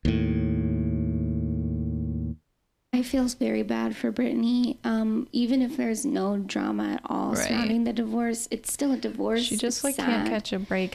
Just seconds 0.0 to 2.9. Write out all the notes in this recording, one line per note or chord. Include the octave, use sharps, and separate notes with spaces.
D#2 A2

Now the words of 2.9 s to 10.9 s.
I, I feel very bad for Britney, Um, even if there's no drama at all right. Surrounding the divorce. It's still a divorce. She just it's like sad. can't catch a break.